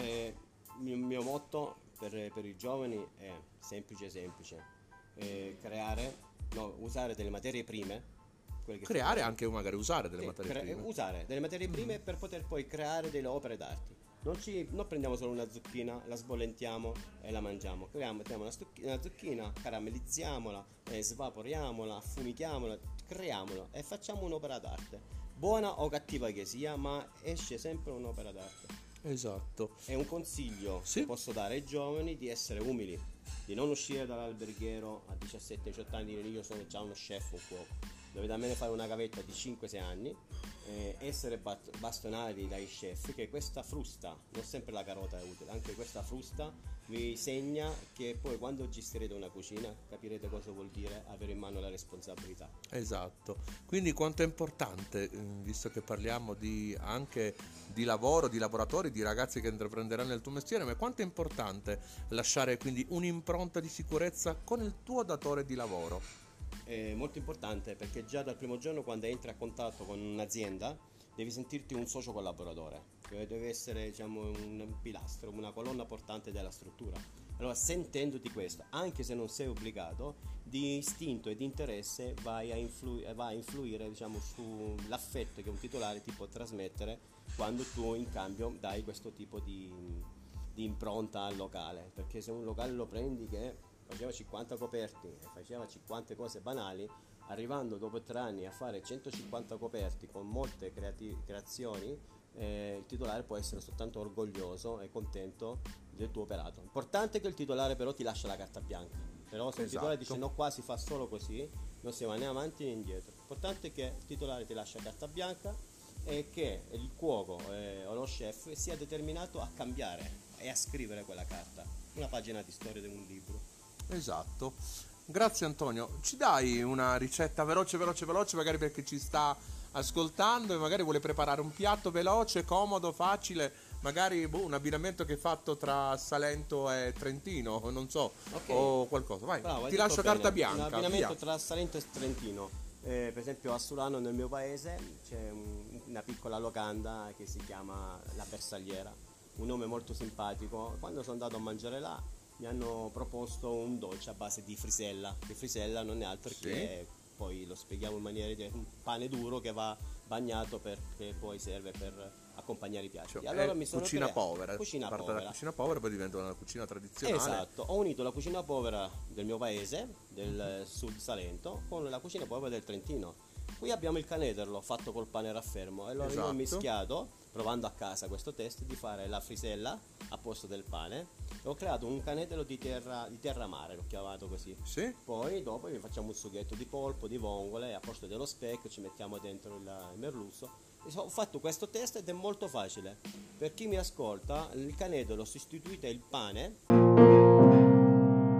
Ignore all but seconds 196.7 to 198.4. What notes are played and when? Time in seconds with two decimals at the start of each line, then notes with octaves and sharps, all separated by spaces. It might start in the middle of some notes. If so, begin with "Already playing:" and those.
Already playing: A#2 F3 A#3
196.97 A#2 F3 A#3
197.38 C3 G3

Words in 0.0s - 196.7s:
Eh, il mio, motto per, per i giovani è semplice semplice, eh, creare, no, usare delle materie prime, Creare anche magari usare delle sì, materie cre- prime. usare delle materie prime per poter poi creare delle opere d'arte. Non, ci, non prendiamo solo una zucchina, la sbollentiamo e la mangiamo. Creiamo, mettiamo una, stucchi- una zucchina, caramellizziamola, eh, svaporiamola, affumichiamola, creiamola e facciamo un'opera d'arte. Buona o cattiva che sia, ma esce sempre un'opera d'arte. Esatto. È un consiglio Sì. che posso dare ai giovani di essere umili, di non uscire dall'alberghiero a 17-18 anni io sono già uno chef, un cuoco. Dovete almeno fare una gavetta di 5-6 anni, eh, essere bat- bastonati dai chef, che questa frusta, non sempre la carota è utile, anche questa frusta vi segna che poi quando gestirete una cucina capirete cosa vuol dire avere in mano la responsabilità. Esatto, quindi quanto è importante, eh, visto che parliamo di, anche di lavoro, di lavoratori, di ragazzi che intraprenderanno il tuo mestiere, ma quanto è importante lasciare quindi un'impronta di sicurezza con il tuo datore di lavoro? È molto importante perché già dal primo giorno quando entri a contatto con un'azienda devi sentirti un socio collaboratore, che deve essere diciamo, un pilastro, una colonna portante della struttura. Allora, sentendoti questo, anche se non sei obbligato, di istinto e di interesse vai a, influ- vai a influire diciamo, sull'affetto che un titolare ti può trasmettere quando tu in cambio dai questo tipo di, di impronta al locale. Perché se un locale lo prendi che faceva 50 coperti e faceva 50 cose banali, arrivando dopo tre anni a fare 150 coperti con molte creati- creazioni, eh, il titolare può essere soltanto orgoglioso e contento del tuo operato. Importante che il titolare però ti lascia la carta bianca. Però se il titolare Esatto. dice no qua si fa solo così, non si va né avanti né indietro. Importante che il titolare ti lascia carta bianca e che il cuoco eh, o lo chef sia determinato a cambiare e a scrivere quella carta. Una pagina di storia di un libro. Esatto. Grazie Antonio. Ci dai una ricetta veloce, veloce, veloce, magari perché ci sta ascoltando e magari vuole preparare un piatto veloce, comodo, facile, magari boh, un abbinamento che hai fatto tra Salento e Trentino, non so, Ok. o qualcosa. Vai, Bravo, ti lascio bene. carta Un bianca. abbinamento via. tra Salento e Trentino. Eh, per esempio a Sulano nel mio paese c'è un- una piccola locanda che si chiama La Bersagliera, un nome molto simpatico. Quando sono andato a mangiare là mi hanno proposto un dolce a base di frisella, che frisella non è altro Sì. che poi lo spieghiamo in maniera di un pane duro che va bagnato perché poi serve per accompagnare i piatti. Cioè, allora mi sono cucina creato- povera. Cucina Parte povera. dalla cucina povera poi diventa una cucina tradizionale. Esatto, ho unito la cucina povera del mio paese, del sud Salento, con la cucina povera del Trentino. Qui abbiamo il canederlo fatto col pane raffermo e allora io ho Esatto. mischiato, provando a casa questo test, di fare la frisella a posto del pane ho creato un canederlo di terra, di terra mare, l'ho chiamato così. Sì? Poi dopo gli facciamo un sughetto di polpo, di vongole, a posto dello speck ci mettiamo dentro il, il merluzzo. Ho fatto questo test ed è molto facile. Per chi mi ascolta, il canederlo sostituite il pane